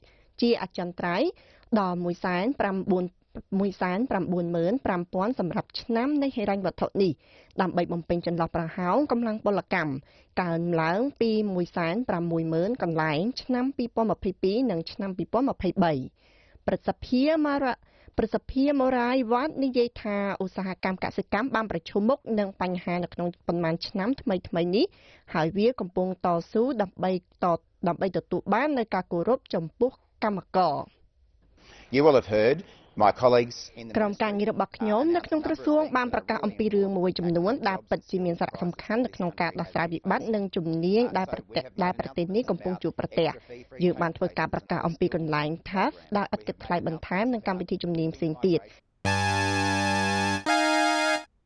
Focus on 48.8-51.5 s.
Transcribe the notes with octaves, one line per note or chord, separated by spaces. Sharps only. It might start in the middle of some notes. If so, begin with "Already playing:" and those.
G2 G#5 A5
D#4 F5 G#5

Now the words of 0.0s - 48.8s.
ជាអចិន្ត្រៃយ៍ ដល់1.9 195,000សម្រាប់ឆ្នាំនៃហិរញ្ញវត្ថុនេះ ដើម្បីបំពេញចន្លោះប្រហោងកម្លាំងពលកម្មកើនឡើងពី 160,000កន្លែងឆ្នាំ 2022និងឆ្នាំ2023ប្រសិទ្ធភាពមារៈ ប្រសិទ្ធភាពមរ៉ាយវ៉ាត់និយាយថាឧស្សាហកម្មកសិកម្មបានប្រឈមមុខនឹងបញ្ហានៅក្នុងប៉ុន្មានឆ្នាំថ្មីថ្មីនេះហើយវាកំពុងតស៊ូដើម្បីតដើម្បីទទួលបាននូវការគោរពចំពោះកម្មករ You will have heard ក្រុមការងាររបស់ខ្ញុំនៅក្នុងក្រសួងបានប្រកាសអំពីរឿងមួយចំនួនដែលពិតជាមានសារៈសំខាន់នៅក្នុងការដោះស្រាយវិបត្តិនិងជំនាញដែលប្រទេសដែលប្រទេសនេះកំពុងជួបប្រទះ យើងបានធ្វើការប្រកាសអំពីកន្លែង TAF ដែលឥតគិតថ្លៃបន្ថែមនិងកម្មវិធីជំនាញផ្សេងទៀត